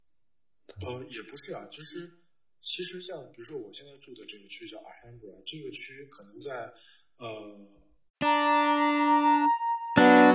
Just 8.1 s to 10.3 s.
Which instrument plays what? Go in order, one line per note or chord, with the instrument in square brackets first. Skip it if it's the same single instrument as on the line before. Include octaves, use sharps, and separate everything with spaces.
[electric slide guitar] D4 [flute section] A#5
[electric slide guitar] F#3 [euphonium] B3 [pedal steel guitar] D4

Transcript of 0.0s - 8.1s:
呃，也不是啊，就是 其实像比如说我现在住的这个区叫 Alhambra，这个区可能在 呃